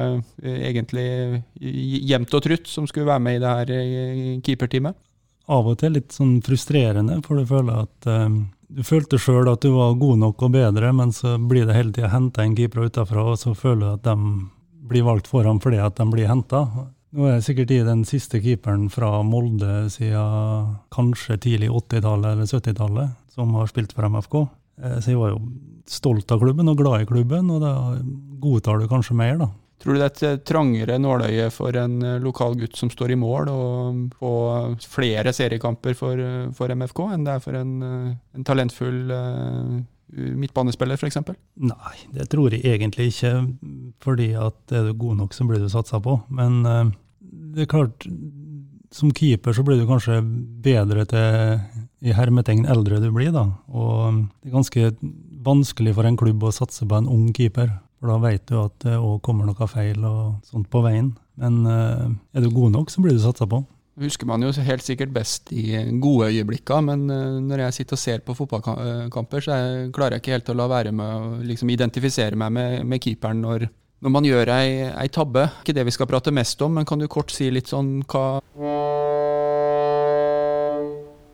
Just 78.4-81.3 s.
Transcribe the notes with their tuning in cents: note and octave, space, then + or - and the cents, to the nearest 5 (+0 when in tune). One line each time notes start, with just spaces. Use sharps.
D3 +0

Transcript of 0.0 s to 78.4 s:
uh, egentlig jevnt og trutt som skulle være med i det her uh, keeperteamet? Av og til litt sånn frustrerende, for du føler at du følte sjøl at du var god nok og bedre, men så blir det hele tida henta inn keepere utafra, og så føler du at de blir valgt foran fordi at de blir henta. Nå er jeg sikkert i den siste keeperen fra Molde siden kanskje tidlig 80-tallet eller 70-tallet, som har spilt for MFK. Eh, så jeg var jo stolt av klubben og glad i klubben, og da godtar du kanskje mer, da. Tror du det er et eh, trangere nåløye for en eh, lokal gutt som står i mål, og får flere seriekamper for, for, MFK, enn det er for en, en talentfull midtbanespiller, f.eks.? Nei, det tror jeg egentlig ikke. Fordi at er du god nok, så blir du satsa på. Men uh, det er klart, som keeper så blir du kanskje bedre til i hermetegn eldre du blir, da. Og det er ganske vanskelig for en klubb å satse på en ung keeper. For da vet du at det òg kommer noe feil og sånt på veien. Men uh, er du god nok, så blir du satsa på husker man jo helt sikkert best i gode øyeblikker, men eh, når jeg sitter og ser på fotballkamper, så jeg klarer jeg ikke helt å la være med å liksom identifisere meg med, med keeperen når, når, man gjør ei, ei, tabbe. Ikke det vi skal prate mest om, men kan du kort si litt sånn hva,